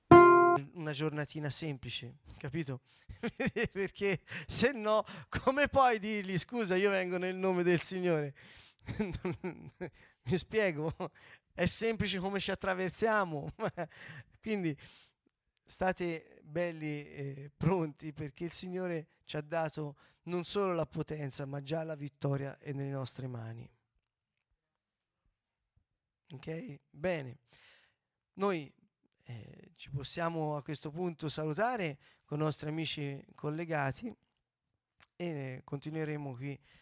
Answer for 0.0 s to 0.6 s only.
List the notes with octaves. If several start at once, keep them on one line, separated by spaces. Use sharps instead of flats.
F4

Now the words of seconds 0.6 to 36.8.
una giornatina semplice, capito? perché se no, come puoi dirgli scusa, io vengo nel nome del Signore? Mi spiego, è semplice come ci attraversiamo. Quindi state belli e pronti perché il Signore ci ha dato non solo la potenza, ma già la vittoria è nelle nostre mani. Ok? Bene. Noi eh, ci possiamo a questo punto salutare con i nostri amici collegati e continueremo qui